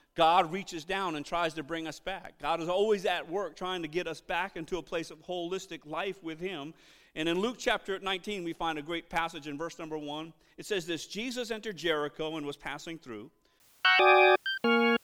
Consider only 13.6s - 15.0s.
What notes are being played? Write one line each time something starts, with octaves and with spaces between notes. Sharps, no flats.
F#5 A#5 C#6 E6 F#6 G6
F#4 D5 G5 G#5 D6 D#6
G6
A#3 G#5 C#6 F6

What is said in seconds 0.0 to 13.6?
God reaches down and tries to bring us back. God is always at work trying to get us back into a place of holistic life with Him. And in Luke chapter 19, we find a great passage in verse number 1. It says this Jesus entered Jericho and was passing through.